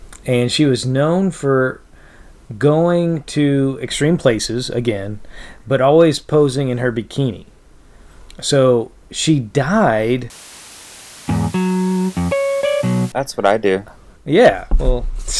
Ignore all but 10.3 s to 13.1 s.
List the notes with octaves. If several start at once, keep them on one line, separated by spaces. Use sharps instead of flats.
E2 G#2
F#3
F2
C#5
C#5 D5
B2 F#3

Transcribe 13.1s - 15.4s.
That's what I do. Yeah. Well,